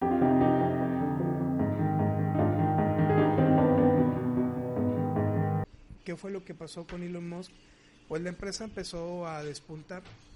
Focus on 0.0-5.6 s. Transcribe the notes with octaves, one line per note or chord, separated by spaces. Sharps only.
F2 G4
F4
C3 D#4 G4
F3 D#4 G4
F2
F2
D3
F3
F2
G#2
D#3
G#2
D#3
D#4
G#2 D4 F4
D#3
G#2
D#3
G#4
G2 D#4 G4
D#3 C4 D#4
G2 B3 D4
D#3 B3 D4
B2
B2
B2
B2
G#2 B3
D#3
G#2
D#3